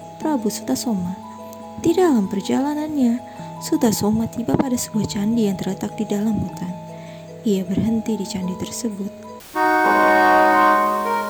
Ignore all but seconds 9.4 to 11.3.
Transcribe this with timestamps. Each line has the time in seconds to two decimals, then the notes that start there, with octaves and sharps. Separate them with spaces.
9.55 D#4 F#4
9.84 G#3 B4 C#5
10.52 C6
11.05 A#4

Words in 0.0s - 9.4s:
Prabu Sutasoma. Di dalam perjalanannya, Sutasoma tiba pada sebuah candi yang terletak di dalam hutan. Ia berhenti di candi tersebut